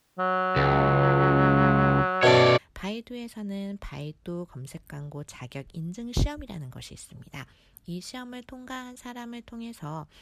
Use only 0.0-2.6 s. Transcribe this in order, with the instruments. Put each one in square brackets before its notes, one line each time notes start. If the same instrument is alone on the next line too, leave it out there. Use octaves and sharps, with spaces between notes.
[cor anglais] F#3
[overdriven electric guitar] C#2
[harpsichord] B2 A3 C#4 [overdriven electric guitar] C#5 D5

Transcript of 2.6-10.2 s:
바이두에서는 바이두 검색 광고 자격 인증 시험이라는 것이 있습니다. 이 시험을 통과한 사람을 통해서